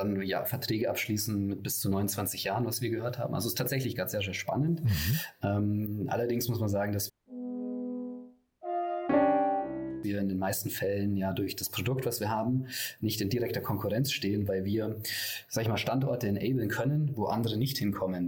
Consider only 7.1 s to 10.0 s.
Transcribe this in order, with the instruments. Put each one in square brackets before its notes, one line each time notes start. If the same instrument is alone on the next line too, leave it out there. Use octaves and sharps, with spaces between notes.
[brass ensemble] G#3 B3
F4 D#5 F5
[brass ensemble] C#2 G4 G5 [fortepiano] C#4 D4
[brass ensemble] C2 E4